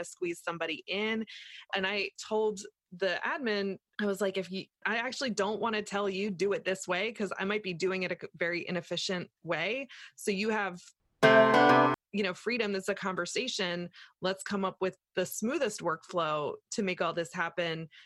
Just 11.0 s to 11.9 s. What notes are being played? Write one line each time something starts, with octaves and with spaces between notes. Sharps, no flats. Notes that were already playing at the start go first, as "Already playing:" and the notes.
C3 A3 C4
B3 D4
C3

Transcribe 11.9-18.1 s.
you know freedom that's a conversation. Let's come up with the smoothest workflow to make all this happen